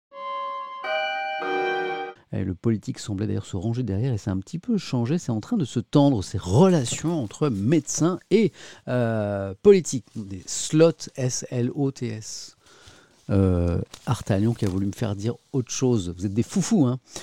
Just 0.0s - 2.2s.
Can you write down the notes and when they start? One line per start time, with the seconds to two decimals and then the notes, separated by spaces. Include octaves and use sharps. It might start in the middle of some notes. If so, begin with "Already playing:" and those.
0.14 C#5 C6
0.84 D#5 G5 F#6
1.42 D4 F#4 A#4 B4 G5 D#6